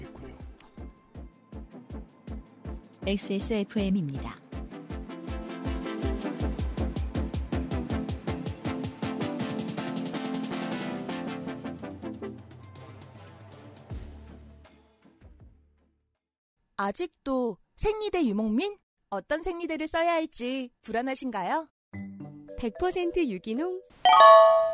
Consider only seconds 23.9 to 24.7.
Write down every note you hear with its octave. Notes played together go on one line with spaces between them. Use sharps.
E5 F#5 A5 C#6 D#6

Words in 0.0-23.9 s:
있군요. XSFM입니다. 아직도 생리대 유목민? 어떤 생리대를 써야 할지 불안하신가요? 100% 유기농,